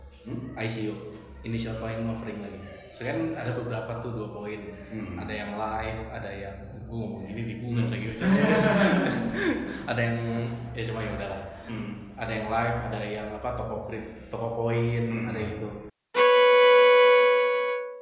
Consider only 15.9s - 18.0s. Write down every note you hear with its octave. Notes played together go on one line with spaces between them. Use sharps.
B4 C#5